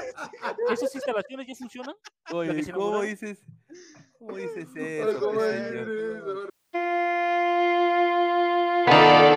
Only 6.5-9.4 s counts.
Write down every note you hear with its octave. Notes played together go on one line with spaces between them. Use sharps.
F4
D#3 B3 A4 D5